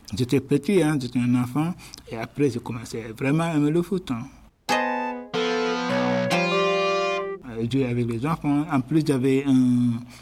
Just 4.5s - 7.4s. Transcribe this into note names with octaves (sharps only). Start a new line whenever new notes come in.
B3 G#4 C5 D#5 A5
F3 B3 A4
B1 C#5
F3 G3 F4 C5
G4 D5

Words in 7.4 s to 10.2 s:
jouer avec les enfants. En plus, j'avais un,